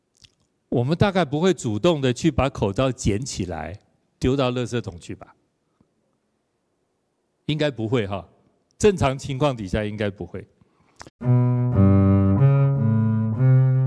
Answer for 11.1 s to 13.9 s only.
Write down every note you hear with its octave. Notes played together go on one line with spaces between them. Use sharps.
B2
G2
C#3
A2
C3